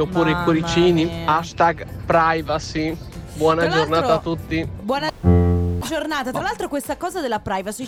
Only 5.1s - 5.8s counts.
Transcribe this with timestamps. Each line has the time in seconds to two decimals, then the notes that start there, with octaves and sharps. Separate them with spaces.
5.24 F2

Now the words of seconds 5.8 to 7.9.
giornata. Tra l'altro questa cosa della privacy,